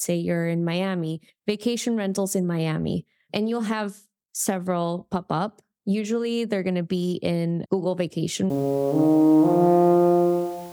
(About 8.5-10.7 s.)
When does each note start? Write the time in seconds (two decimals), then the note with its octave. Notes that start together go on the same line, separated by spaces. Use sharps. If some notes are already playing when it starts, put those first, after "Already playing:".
Already playing: C#3
8.92 D#3
9.44 F3